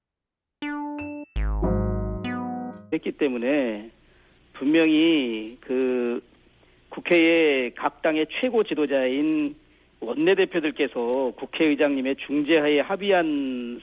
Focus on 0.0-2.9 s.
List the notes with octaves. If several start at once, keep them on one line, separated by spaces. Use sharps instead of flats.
D4
E7
G#1
G#2 F#3
B3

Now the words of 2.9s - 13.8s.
했기 때문에 분명히 그 국회의 각 당의 최고 지도자인 원내대표들께서 국회의장님의 중재하에 합의한